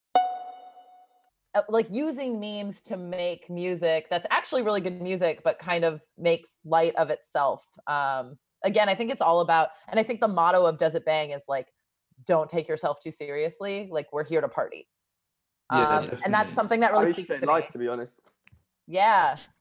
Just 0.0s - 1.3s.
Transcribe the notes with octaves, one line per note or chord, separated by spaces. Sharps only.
F#5